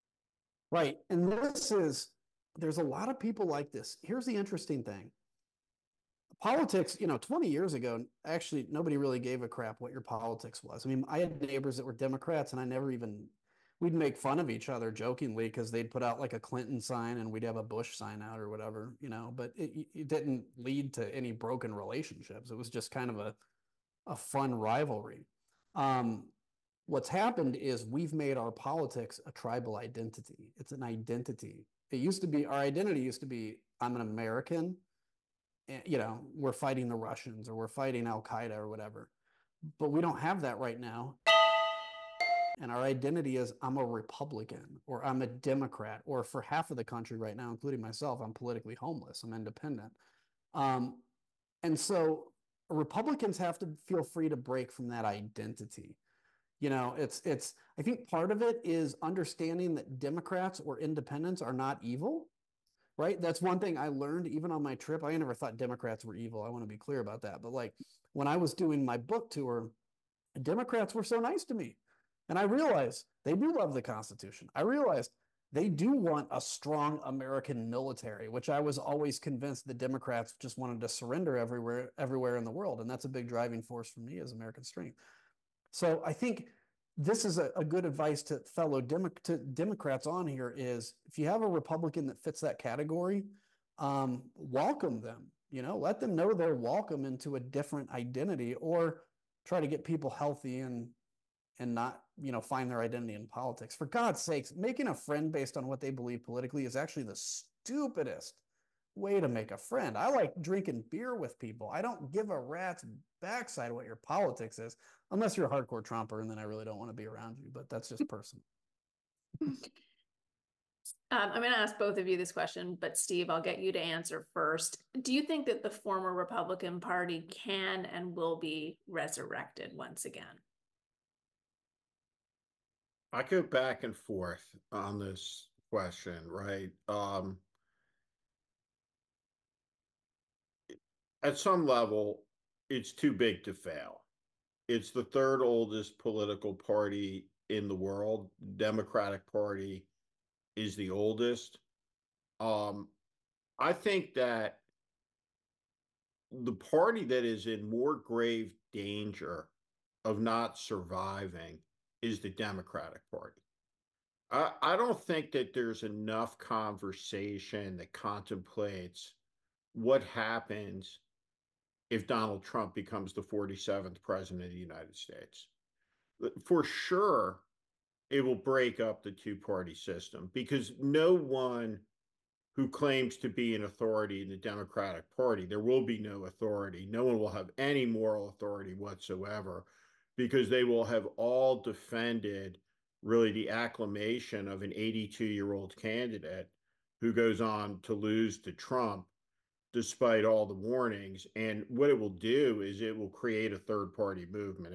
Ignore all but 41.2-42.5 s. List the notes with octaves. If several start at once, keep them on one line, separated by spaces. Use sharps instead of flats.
E5 A5 D#6 B6 F#7 G7
F5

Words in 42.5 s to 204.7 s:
And our identity is I'm a Republican or I'm a Democrat, or for half of the country right now, including myself, I'm politically homeless. I'm independent. Um, and so Republicans have to feel free to break from that identity. You know, it's it's I think part of it is understanding that Democrats or independents are not evil right? That's one thing I learned even on my trip. I never thought Democrats were evil. I want to be clear about that. But like when I was doing my book tour, Democrats were so nice to me. And I realized they do love the Constitution. I realized they do want a strong American military, which I was always convinced the Democrats just wanted to surrender everywhere, everywhere in the world. And that's a big driving force for me as American strength. So I think this is a, a good advice to fellow Demo- to Democrats on here is if you have a Republican that fits that category, um, welcome them. You know, let them know they're welcome into a different identity, or try to get people healthy and and not you know find their identity in politics. For God's sakes, making a friend based on what they believe politically is actually the stupidest way to make a friend. I like drinking beer with people. I don't give a rat's backside what your politics is, unless you're a hardcore Trumper, and then I really don't want to be around you. But that's just personal. Um, I'm going to ask both of you this question, but Steve, I'll get you to answer first. Do you think that the former Republican Party can and will be resurrected once again? I go back and forth on this question, right? Um, at some level, it's too big to fail. It's the third oldest political party in the world. Democratic Party is the oldest. Um, I think that the party that is in more grave danger of not surviving is the Democratic Party. I, I don't think that there's enough conversation that contemplates what happens if Donald Trump becomes the 47th president of the United States. For sure, it will break up the two party system because no one who claims to be an authority in the Democratic Party, there will be no authority. No one will have any moral authority whatsoever because they will have all defended really the acclamation of an 82 year old candidate who goes on to lose to Trump despite all the warnings. And what it will do is it will create a third party movement.